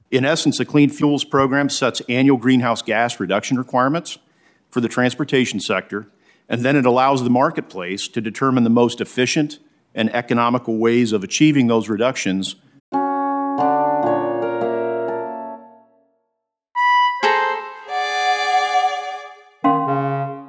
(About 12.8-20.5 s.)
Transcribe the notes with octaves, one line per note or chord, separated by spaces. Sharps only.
C#4 F#4
D3 D4
A#2 C#5
A#4
A#3 E5
A5
B5
G#4 A4 C5 A#5
G#4 D5 F#5
D#3 C#4 F5 C6
C#3